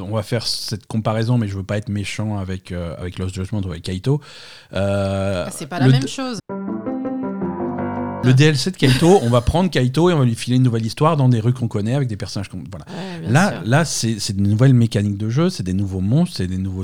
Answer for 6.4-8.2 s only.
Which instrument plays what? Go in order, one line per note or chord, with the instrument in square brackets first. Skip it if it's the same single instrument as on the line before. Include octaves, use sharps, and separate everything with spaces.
[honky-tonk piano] G3
A2
C4
C4
G3
F2
G1
G1
G1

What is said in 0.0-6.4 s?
On va faire cette comparaison, mais je veux pas être méchant avec, euh, avec Lost Judgment ou avec Kaito. Euh, Ah, c'est pas la même chose.